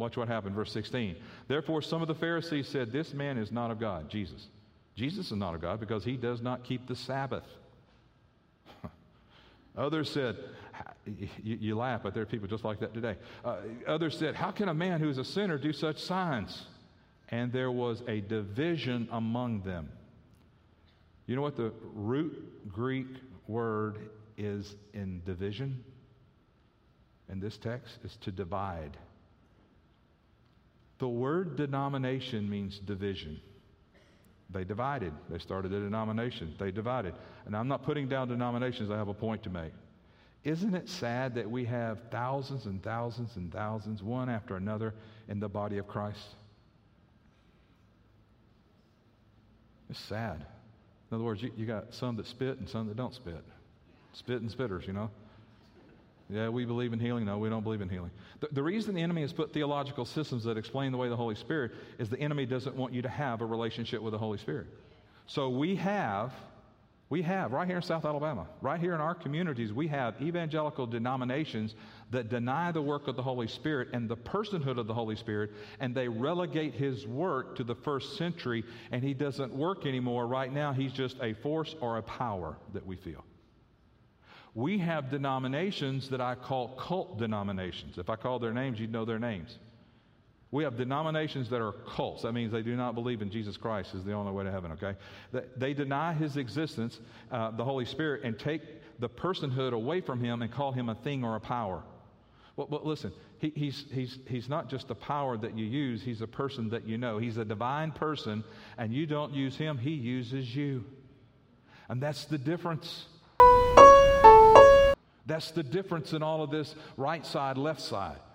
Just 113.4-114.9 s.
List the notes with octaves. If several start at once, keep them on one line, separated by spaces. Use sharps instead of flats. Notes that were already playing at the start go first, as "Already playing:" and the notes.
Already playing: B4 B5
C#5 C#6
A4 A5
C#5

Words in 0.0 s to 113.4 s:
Watch what happened, verse 16. Therefore, some of the Pharisees said, This man is not of God, Jesus. Jesus is not a God because he does not keep the Sabbath. Others said, you, you, laugh, but there are people just like that today. Uh, others said, How can a man who is a sinner do such signs? And there was a division among them. You know what the root Greek word is in division? In this text is to divide. The word denomination means division. They divided. They started a denomination. They divided. And I'm not putting down denominations, I have a point to make. Isn't it sad that we have thousands and thousands and thousands, one after another, in the body of Christ? It's sad. In other words, you, you got some that spit and some that don't spit. Spit and spitters, you know? Yeah, we believe in healing. No, we don't believe in healing. The, the, reason the enemy has put theological systems that explain the way the Holy Spirit is the enemy doesn't want you to have a relationship with the Holy Spirit. So we have, we have, right here in South Alabama, right here in our communities, we have evangelical denominations that deny the work of the Holy Spirit and the personhood of the Holy Spirit, and they relegate his work to the first century, and he doesn't work anymore. Right now, he's just a force or a power that we feel. We have denominations that I call cult denominations. If I called their names, you'd know their names. We have denominations that are cults. That means they do not believe in Jesus Christ is the only way to heaven, okay? They deny his existence, uh, the Holy Spirit, and take the personhood away from him and call him a thing or a power. Well, well listen, he, he's, he's, he's not just a power that you use, he's a person that you know. He's a divine person, and you don't use him, he uses you. And that's the difference.